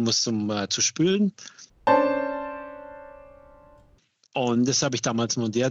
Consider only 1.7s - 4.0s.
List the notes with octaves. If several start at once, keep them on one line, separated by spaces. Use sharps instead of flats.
C#4 D4 C5 A5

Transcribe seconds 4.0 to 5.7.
Und das habe ich damals montiert.